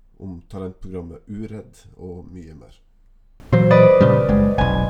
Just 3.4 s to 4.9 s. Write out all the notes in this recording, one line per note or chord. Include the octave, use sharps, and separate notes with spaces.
A#2 E3 F#3 C5
B4 D5 D#5
A#2 C#3 G3
F#1 G#3
F1 B1 G#5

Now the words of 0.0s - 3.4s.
om talentprogrammet Uredd og mye mer.